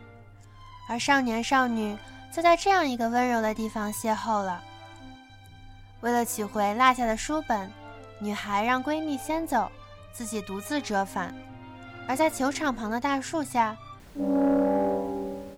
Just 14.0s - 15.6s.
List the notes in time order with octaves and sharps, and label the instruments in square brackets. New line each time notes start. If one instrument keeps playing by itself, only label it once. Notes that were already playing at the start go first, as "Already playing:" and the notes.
[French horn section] G2 G3 C#4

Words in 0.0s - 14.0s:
而少年少女就在这样一个温柔的地方邂逅了。为了取回落下的书本，女孩让闺蜜先走，自己独自折返。而在球场旁的大树下，